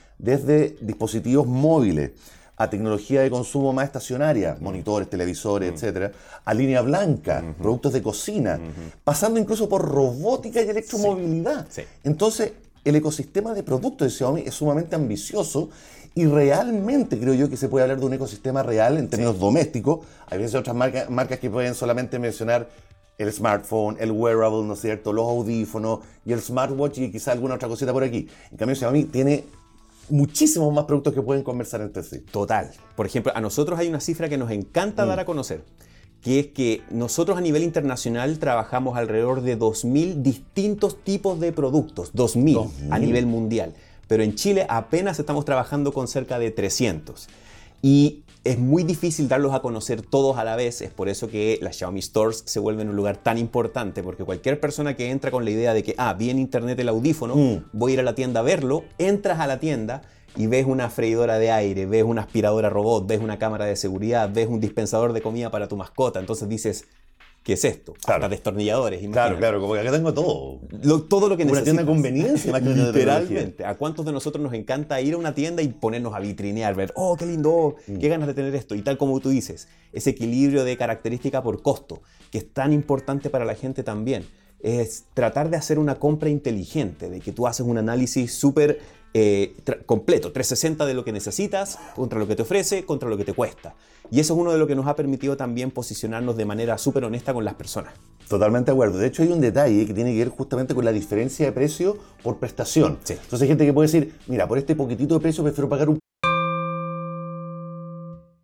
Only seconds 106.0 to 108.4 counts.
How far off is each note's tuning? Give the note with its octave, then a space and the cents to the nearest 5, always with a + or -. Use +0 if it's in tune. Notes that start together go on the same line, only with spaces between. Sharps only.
E3 +0 C5 +15 D6 +25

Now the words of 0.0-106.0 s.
desde dispositivos móviles a tecnología de consumo más estacionaria, monitores, televisores, etcétera, a línea blanca, productos de cocina, pasando incluso por robótica y electromovilidad. Sí. Entonces, el ecosistema de productos de Xiaomi es sumamente ambicioso y realmente creo yo que se puede hablar de un ecosistema real en términos domésticos. Hay veces otras marca- marcas que pueden solamente mencionar el smartphone, el wearable, ¿no es cierto?, los audífonos y el smartwatch y quizá alguna otra cosita por aquí. En cambio, Xiaomi tiene muchísimos más productos que pueden conversar entre sí. Total. Por ejemplo, a nosotros hay una cifra que nos encanta dar a conocer, que es que nosotros a nivel internacional trabajamos alrededor de 2.000 distintos tipos de productos, 2.000 a 2.000. nivel mundial, pero en Chile apenas estamos trabajando con cerca de 300. Y es muy difícil darlos a conocer todos a la vez, es por eso que las Xiaomi Stores se vuelven un lugar tan importante, porque cualquier persona que entra con la idea de que, ah, vi en internet el audífono, Mm. voy a ir a la tienda a verlo, entras a la tienda y ves una freidora de aire, ves una aspiradora robot, ves una cámara de seguridad, ves un dispensador de comida para tu mascota, entonces dices, ¿qué es esto? Claro. Hasta destornilladores, Claro, imagínate. claro, como que acá tengo todo. Lo- todo lo que Una necesitas. tienda de conveniencia más que una Literalmente. ¿A cuántos de nosotros nos encanta ir a una tienda y ponernos a vitrinear, ver, oh, qué lindo, oh, Mm. qué ganas de tener esto? Y tal como tú dices, ese equilibrio de característica por costo, que es tan importante para la gente también, es tratar de hacer una compra inteligente, de que tú haces un análisis súper eh, completo, 360 de lo que necesitas, contra lo que te ofrece, contra lo que te cuesta. Y eso es uno de lo que nos ha permitido también posicionarnos de manera súper honesta con las personas. Totalmente de acuerdo. De hecho, hay un detalle que tiene que ver justamente con la diferencia de precio por prestación. Sí. Entonces hay gente que puede decir, mira, por este poquitito de precio prefiero pagar un